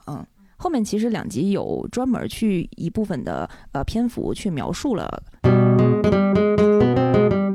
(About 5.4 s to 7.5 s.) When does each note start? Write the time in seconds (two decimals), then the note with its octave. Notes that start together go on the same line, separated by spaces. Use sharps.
5.44 B2 G3
5.79 G#3
6.04 G#3
6.12 G3
6.35 G#3
6.58 G#3
6.80 B2 B3
6.96 C4
7.14 G#3
7.31 G3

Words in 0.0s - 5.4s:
嗯，后面其实两集有专门去一部分的呃篇幅去描述了